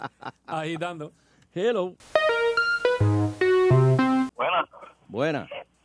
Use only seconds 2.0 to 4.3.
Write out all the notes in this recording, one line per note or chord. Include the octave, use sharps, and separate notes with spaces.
D#5
A#4
F6
B4
G#2
F#4
C3
C4